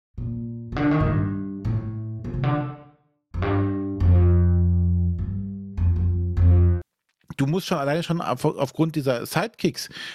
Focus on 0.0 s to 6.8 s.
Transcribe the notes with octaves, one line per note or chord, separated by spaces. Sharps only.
A#2
C3
D3
D#3
A2
G2
A2
A#2
C3
D3
F2
G2
F2
G2
F2
F2
F2